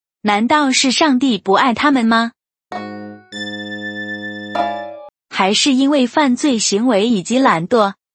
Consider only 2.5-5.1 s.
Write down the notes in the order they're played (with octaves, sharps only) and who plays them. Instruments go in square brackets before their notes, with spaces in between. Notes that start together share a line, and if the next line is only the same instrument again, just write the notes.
[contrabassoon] G#2 [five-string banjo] F#4
[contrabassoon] G#2 [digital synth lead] A6
[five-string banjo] E4 F5 [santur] D5 G#5 D6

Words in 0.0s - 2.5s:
难道是上帝不爱他们吗？